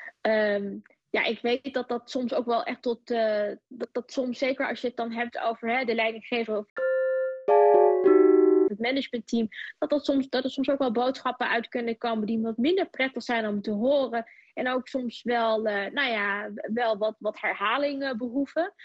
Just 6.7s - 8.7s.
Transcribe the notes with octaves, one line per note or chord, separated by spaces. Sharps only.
C5 F6 A6
G#4 D5 F5 G#5 A5
F#4 C#5
D#4 F#4 G4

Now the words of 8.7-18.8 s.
het managementteam. Dat, dat, soms, dat er soms ook wel boodschappen uit kunnen komen die wat minder prettig zijn om te horen. En ook soms wel, uh, nou ja, wel wat, wat herhaling behoeven.